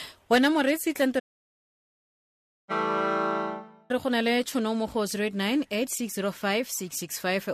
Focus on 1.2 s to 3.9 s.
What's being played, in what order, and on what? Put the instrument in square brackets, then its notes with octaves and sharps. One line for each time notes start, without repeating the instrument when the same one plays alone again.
[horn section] E3 G3 A3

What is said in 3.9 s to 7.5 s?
re go na le tšhono mo go 089 8605665